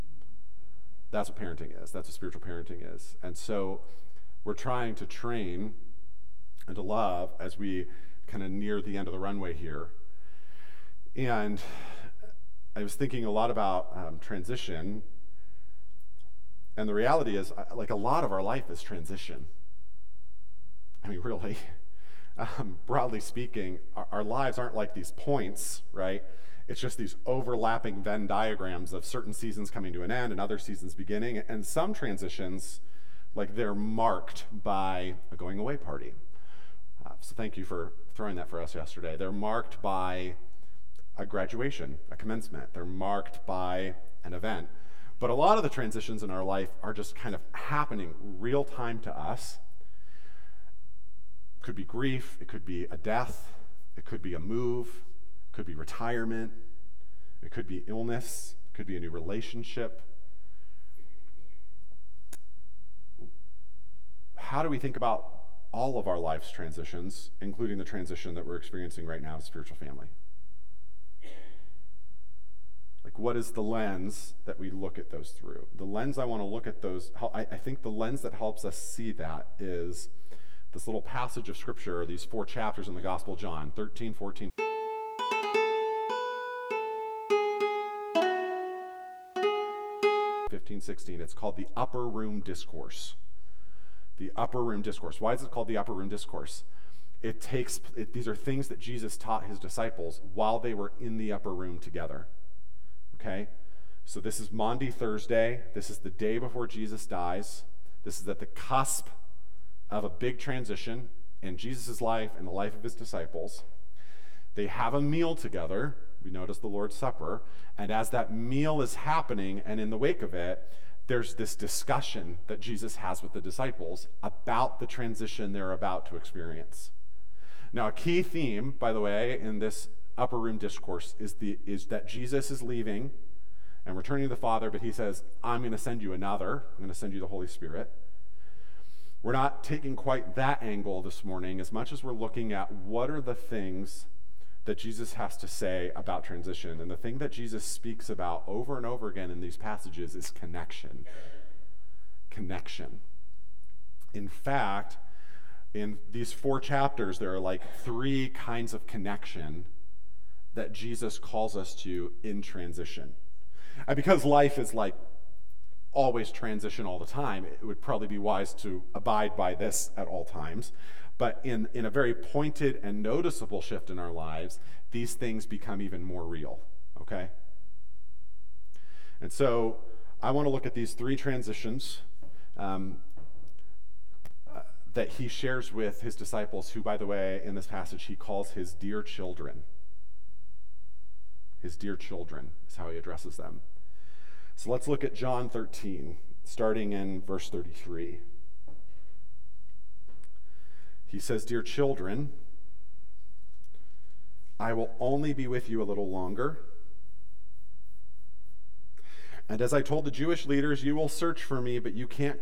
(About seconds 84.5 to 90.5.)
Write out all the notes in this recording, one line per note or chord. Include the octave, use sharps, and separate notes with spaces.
A4
B4
A4
G#4
A4
B4
A4
G#4
G#4
E4
F#4
F#4
G#4
G#4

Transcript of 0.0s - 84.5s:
That's what parenting is. That's what spiritual parenting is. And so we're trying to train and to love as we kind of near the end of the runway here. And I was thinking a lot about um, transition and the reality is, like a lot of our life is transition. I mean, really, um, broadly speaking, our, our lives aren't like these points, right? It's just these overlapping Venn diagrams of certain seasons coming to an end and other seasons beginning. And some transitions, like they're marked by a going away party. Uh, so thank you for throwing that for us yesterday. They're marked by a graduation, a commencement. They're marked by an event. But a lot of the transitions in our life are just kind of happening real time to us. It could be grief, it could be a death, it could be a move, it could be retirement, it could be illness, it could be a new relationship. How do we think about all of our life's transitions, including the transition that we're experiencing right now as spiritual family? Like, what is the lens that we look at those through? The lens I want to look at those, I, I think the lens that helps us see that is this little passage of scripture, these four chapters in the Gospel of John 13, 14,